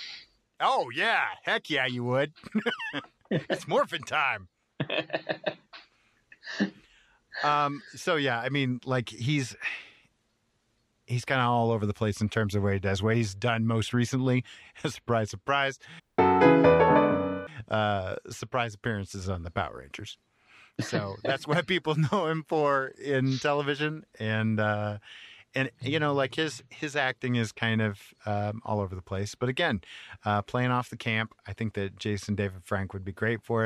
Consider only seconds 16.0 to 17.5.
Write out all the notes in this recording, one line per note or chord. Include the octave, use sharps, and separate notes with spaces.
F#2 F#4 A4
C#3 E3 G#4 B4
E2 B4 D5
A4 C#5
D3 G#3 B3
B4 D5
F#2